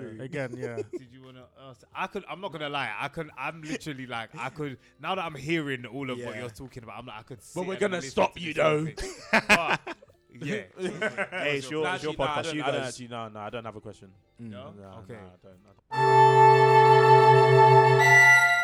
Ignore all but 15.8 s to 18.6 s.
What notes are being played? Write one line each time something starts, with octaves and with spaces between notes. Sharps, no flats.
C3 A#3 C#4 A4 A5
F5 B6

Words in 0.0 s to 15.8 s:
true. Again, yeah. Did you wanna? Ask? I could. I'm not gonna lie. I could. I'm literally like. I could. Now that I'm hearing all of what you're talking about, I'm like. I could. But we're gonna stop to you though. But, yeah. Hey, it's your, No, it's your actually, no, I podcast. don't- you I don't guys. actually, no, no, I don't have a question. Mm. No? No, Okay. no, I don't, I don't.